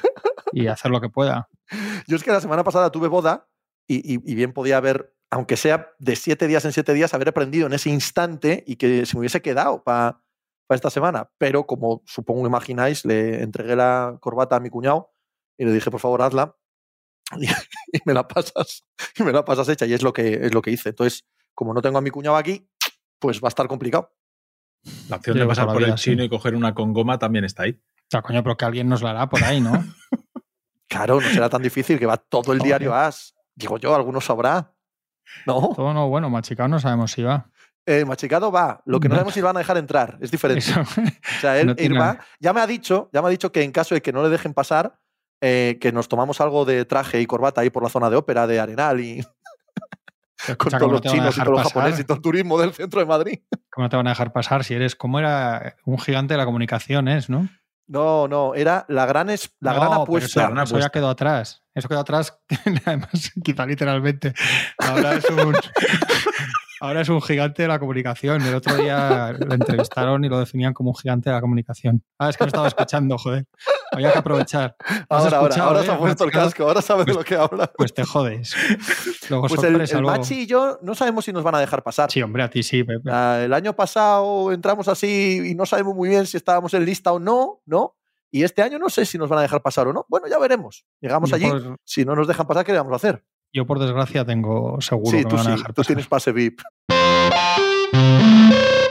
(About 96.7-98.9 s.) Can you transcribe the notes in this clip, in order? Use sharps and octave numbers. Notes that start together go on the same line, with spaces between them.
F2 C5
F5 A5
G4
C3
G3 A3
C5 C#5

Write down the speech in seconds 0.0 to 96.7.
y hacer lo que pueda. Yo es que la semana pasada tuve boda y, y- y bien podía haber, aunque sea de siete días en siete días, haber aprendido en ese instante y que se me hubiese quedado para esta semana. Pero como supongo que imagináis, le entregué la corbata a mi cuñado y le dije, por favor, hazla. Y, y me la pasas, y me la pasas hecha. Y es lo que es lo que hice. Entonces, como no tengo a mi cuñado aquí, pues va a estar complicado. La opción de pasar por vida, el chino sí. y coger una con goma también está ahí. Ya, coño, pero que alguien nos la hará por ahí, ¿no? Claro, no será tan difícil que va todo el diario as. Digo yo, algunos sabrá. No, Todo no, bueno, machicado no sabemos si va. Eh, machicado va. Lo que no sabemos si lo van a dejar entrar. Es diferente. Eso. O sea, él, No él tiene- va. Ya me ha dicho, ya me ha dicho que en caso de que no le dejen pasar, eh, que nos tomamos algo de traje y corbata ahí por la zona de ópera, de Arenal y con todos ¿cómo los chinos y todos los japoneses y todo el turismo del centro de Madrid. ¿Cómo no te van a dejar pasar si eres como era un gigante de la comunicación, es, no? No, no, era la gran, es, la No, gran apuesta. Eso, gran eso ya quedó atrás. Eso quedó atrás, además, quizá literalmente. Ahora es un. Ahora es un gigante de la comunicación. El otro día lo entrevistaron y lo definían como un gigante de la comunicación. Ah, es que no estaba escuchando, joder. Había que aprovechar. ¿Has Ahora, ahora, escuchado, ahora eh? se ha puesto el casco, ahora sabe de lo que habla. Pues te jodes. Luego Pues el, sorpresa, el luego. Machi y yo no sabemos si nos van a dejar pasar. Sí, hombre, a ti sí, Pepe. Ah, el año pasado entramos así y no sabemos muy bien si estábamos en lista o no, ¿no? Y este año no sé si nos van a dejar pasar o no. Bueno, ya veremos. Llegamos Yo allí. por- Si no nos dejan pasar, ¿qué le vamos a hacer? Yo, por desgracia, tengo seguro sí, que tú me van a sí. Tú tienes pase VIP.